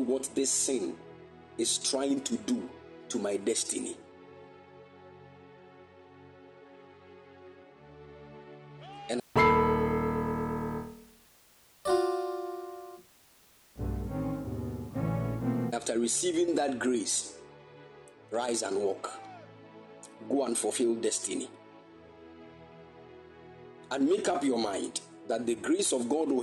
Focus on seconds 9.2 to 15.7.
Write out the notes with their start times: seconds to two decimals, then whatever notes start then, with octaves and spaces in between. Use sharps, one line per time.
9.36 D#1 A4 B5 E6 C7
11.85 F4 F#4 D5
13.75 B1 G2 D3 A3
14.09 A1 D#3 C4 C#4
14.39 D#2 G#2 B2
14.91 A#1 A#2 D3 E3 A3 C#4
15.39 B2 E3 F3 A3 A#3 C4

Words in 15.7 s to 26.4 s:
after receiving that grace, rise and walk. Go and fulfill destiny. And make up your mind that the grace of God will